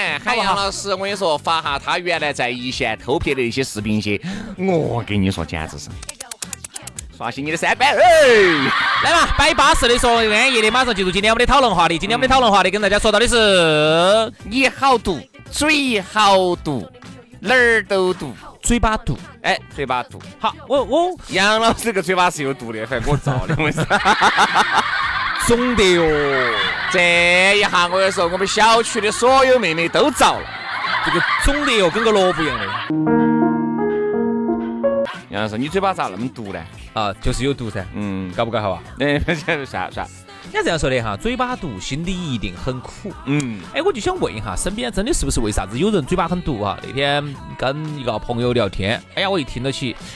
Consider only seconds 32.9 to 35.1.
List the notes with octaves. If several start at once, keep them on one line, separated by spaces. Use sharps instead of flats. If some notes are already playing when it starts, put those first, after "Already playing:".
Already playing: D#3
A#3
F4
G#4
A#3
F4
C#5